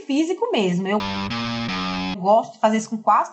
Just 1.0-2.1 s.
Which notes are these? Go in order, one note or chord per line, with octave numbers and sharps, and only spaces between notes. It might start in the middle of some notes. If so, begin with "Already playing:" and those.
Already playing: G2
A#2
F#2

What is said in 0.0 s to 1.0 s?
físico mesmo. Eu